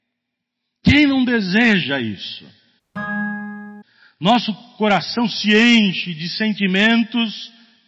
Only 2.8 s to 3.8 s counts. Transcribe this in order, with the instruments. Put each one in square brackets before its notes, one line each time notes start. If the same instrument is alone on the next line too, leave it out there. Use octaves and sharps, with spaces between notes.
[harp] G#3 D#6 G#6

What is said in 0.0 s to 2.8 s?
Quem não deseja isso?